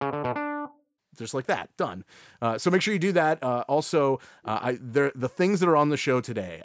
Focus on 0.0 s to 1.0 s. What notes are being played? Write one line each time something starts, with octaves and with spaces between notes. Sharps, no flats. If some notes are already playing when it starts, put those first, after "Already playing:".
C#3
D3
B2
D4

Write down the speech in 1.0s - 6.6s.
just like that, done. Uh, so make sure you do that. Uh, also, uh, I there the things that are on the show today.